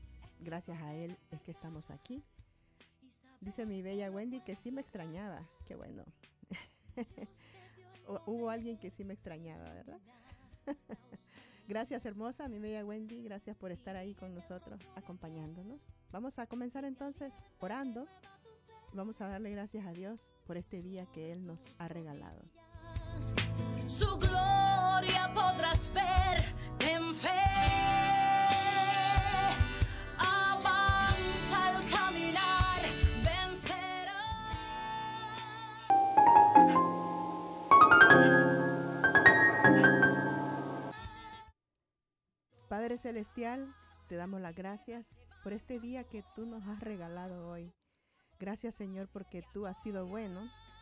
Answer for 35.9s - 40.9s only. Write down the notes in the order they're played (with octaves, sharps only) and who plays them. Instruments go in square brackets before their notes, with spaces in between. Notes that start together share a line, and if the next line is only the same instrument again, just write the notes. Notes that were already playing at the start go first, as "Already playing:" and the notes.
Already playing: [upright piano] G5
G#5
A#5
G#5
F3 C4 D#4 G#5
C6
C#6
D#6
F6
G6
C#3 F3 C4 G#6
G6
G#6
A#6
C#3 G3 C4 D#4 G#6
G6
G6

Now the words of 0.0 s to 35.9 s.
Gracias a Él es que estamos aquí. Dice mi bella Wendy que sí me extrañaba. Qué bueno. Hubo alguien que sí me extrañaba, ¿verdad? gracias hermosa, mi bella Wendy. Gracias por estar ahí con nosotros, acompañándonos. Vamos a comenzar entonces orando. Vamos a darle gracias a Dios por este día que Él nos ha regalado. Su gloria podrás ver en fe. Avanza al caminar, vencerá.